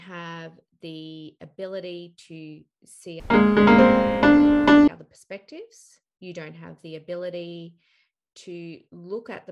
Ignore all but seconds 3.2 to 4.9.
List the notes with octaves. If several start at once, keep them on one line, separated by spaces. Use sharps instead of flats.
A#3
G#3
G#3
A#3
C4
D4
D4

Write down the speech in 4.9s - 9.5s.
other perspectives. You don't have the ability to look at the